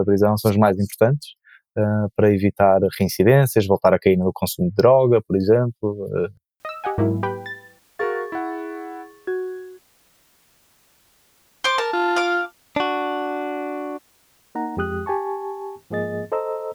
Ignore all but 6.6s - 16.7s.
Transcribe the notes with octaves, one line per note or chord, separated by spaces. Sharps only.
D#5 E6
G4 D#5 F#5 G#5
G#2 F#3 A#3 E4
G4 B4 G5 B5
A6
F#4 G#4 A#4 F5 C#6 A6
E4 F#5
F#4 G#6
C5 C6 D6
A#4 A5
F4
F5 D6
D4 F#4
A#3 D#4 F#5 A#5
F2 G#3 G4 D#6 F#6
G4 G#5 A5 C#6
G#2 F3 A#3 G#4 D#5 A6
A4 C5 D#5 A#5 E6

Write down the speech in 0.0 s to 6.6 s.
da prisão são as mais importantes para evitar reincidências, voltar a cair no consumo de droga, por exemplo.